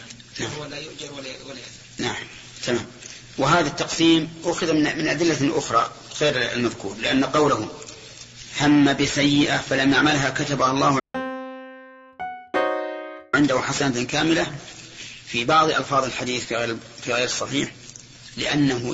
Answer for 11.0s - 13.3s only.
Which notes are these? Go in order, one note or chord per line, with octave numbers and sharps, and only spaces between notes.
C4
F#5
D#4 F#4 C5 C#5 D#5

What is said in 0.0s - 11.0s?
نعم. هو لا يؤجر ولا ولا يأثم. نعم. تمام. وهذا التقسيم أخذ من من أدلة أخرى غير المذكور لأن قوله هم بسيئة فلم يعملها كتبها الله